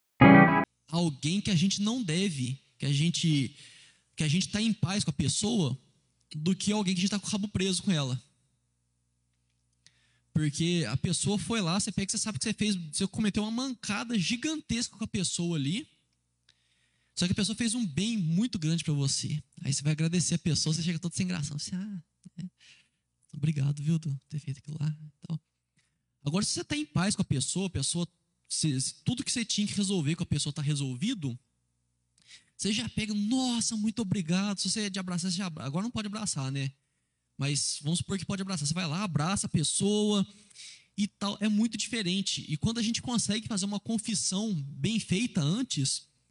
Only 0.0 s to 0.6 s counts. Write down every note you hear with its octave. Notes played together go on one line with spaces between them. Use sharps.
C#3 E3 G3 C#4 G#4
G4
E4 G#4